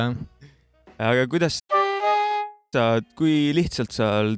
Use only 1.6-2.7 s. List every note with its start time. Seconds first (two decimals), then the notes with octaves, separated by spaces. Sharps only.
1.72 G4 D5
2.02 G#4 D#5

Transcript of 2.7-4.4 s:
sa, kui lihtsalt seal